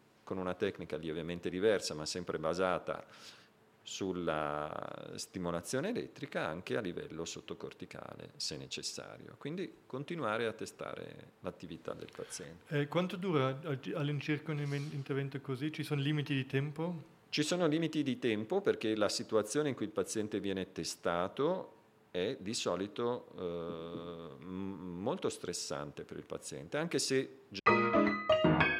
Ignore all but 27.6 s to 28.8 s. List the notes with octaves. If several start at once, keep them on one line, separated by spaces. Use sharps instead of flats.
A#2 G#3 A#4 D#6 B6 D#7
G#3 D4 E4
B6
D#5 F7
G#1 E2 G#2
G6 G#6 C#7 D#7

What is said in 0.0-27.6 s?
con una tecnica lievemente diversa, ma sempre basata sulla stimolazione elettrica anche a livello sottocorticale se necessario. Quindi continuare a testare l'attività del paziente. Eh, quanto dura all'incirca un intervento così? Ci sono limiti di tempo? Ci sono limiti di tempo perché la situazione in cui il paziente viene testato è di solito eh, molto stressante per il paziente, anche se